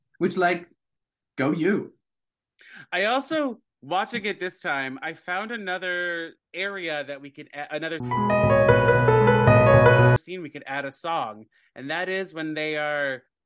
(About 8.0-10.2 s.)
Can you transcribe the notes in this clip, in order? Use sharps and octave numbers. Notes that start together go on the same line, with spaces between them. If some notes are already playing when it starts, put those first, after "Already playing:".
Already playing: B2
B5
G#3
D#5
B1
C#5
B1 B4
B4
B2
A4
G#3
B4
B1 D#5
C#5
B1
B4
B2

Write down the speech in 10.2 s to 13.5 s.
scene we could add a song, and that is when they are